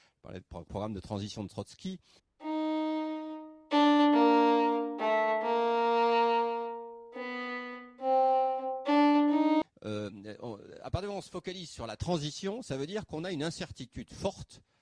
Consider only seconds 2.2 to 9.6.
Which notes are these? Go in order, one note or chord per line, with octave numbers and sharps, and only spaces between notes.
D#4
D4
A#3
A3
A#3
B3
C4
D4
D#4